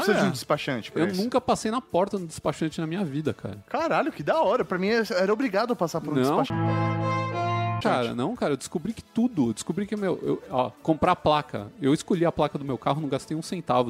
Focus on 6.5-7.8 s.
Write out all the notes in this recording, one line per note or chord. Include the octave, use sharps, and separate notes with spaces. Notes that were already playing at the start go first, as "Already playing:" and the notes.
Already playing: A2 E3
C5
C5
A2 F3 F4